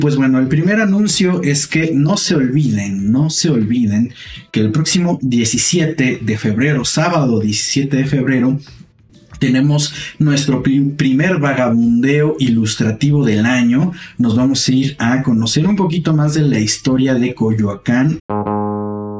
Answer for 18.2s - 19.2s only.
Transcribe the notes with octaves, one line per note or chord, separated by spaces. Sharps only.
G#2
G#2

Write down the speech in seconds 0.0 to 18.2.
pues bueno, el primer anuncio es que no se olviden, no se olviden que el próximo 17 de febrero, sábado 17 de febrero, tenemos nuestro primer vagabundeo ilustrativo del año. Nos vamos a ir a conocer un poquito más de la historia de Coyoacán,